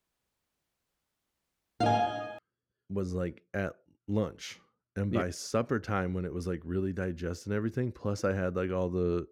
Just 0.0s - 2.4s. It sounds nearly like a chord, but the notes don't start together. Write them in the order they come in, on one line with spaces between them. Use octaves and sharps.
F5 D#5 G#5